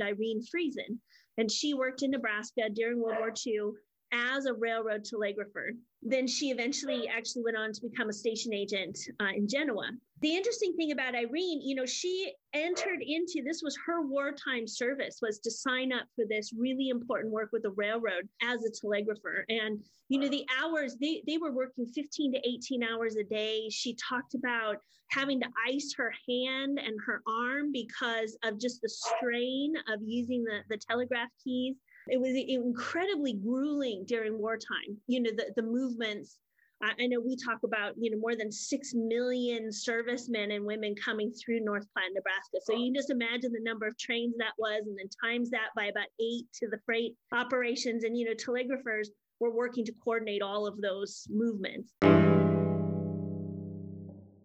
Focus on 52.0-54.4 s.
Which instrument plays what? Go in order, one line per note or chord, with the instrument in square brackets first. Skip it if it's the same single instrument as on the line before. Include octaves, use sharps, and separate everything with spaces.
[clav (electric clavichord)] G2 E3 G#3